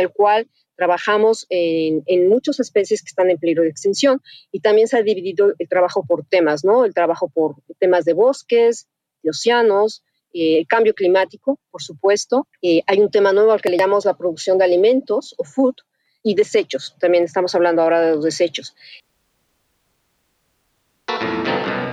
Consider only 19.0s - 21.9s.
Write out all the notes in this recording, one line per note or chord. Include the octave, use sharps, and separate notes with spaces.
A#3 F#4 A4 B4
B1 F2 A2
G2 B2 D3 F3 C4 D#4
C2 F#2 B2